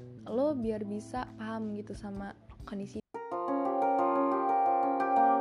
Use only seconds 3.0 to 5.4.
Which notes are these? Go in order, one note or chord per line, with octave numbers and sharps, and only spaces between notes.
A#4
F3
C#4
G4
A#4
F3
C#4
G4
A#4
F3
C#4
G4
A#3